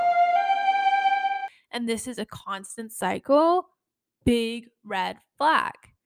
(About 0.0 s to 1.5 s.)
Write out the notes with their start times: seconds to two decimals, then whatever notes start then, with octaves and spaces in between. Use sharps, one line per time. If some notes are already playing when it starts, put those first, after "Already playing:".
Already playing: F5
0.36 G5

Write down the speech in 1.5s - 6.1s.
and this is a constant cycle, big red flag.